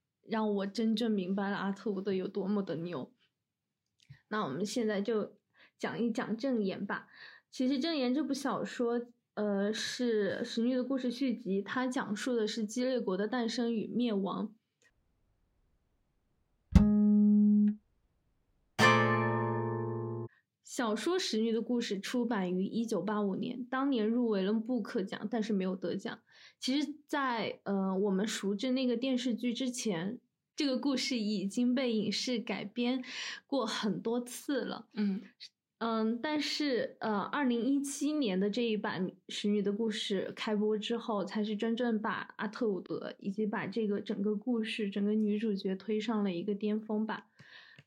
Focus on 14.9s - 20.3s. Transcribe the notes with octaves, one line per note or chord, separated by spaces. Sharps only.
G#3
A#2 A3 G#4 A4 C5 D5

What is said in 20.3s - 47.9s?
小说《使女的故事》出版于一九八五年，当年入围了布克奖，但是没有得奖。其实，在呃我们熟知那个电视剧之前，这个故事已经被影视改编过很多次了。嗯。嗯，但是呃，二零一七年的这一版《使女的故事》开播之后，才是真正把阿特伍德以及把这个整个故事、整个女主角推上了一个巅峰吧。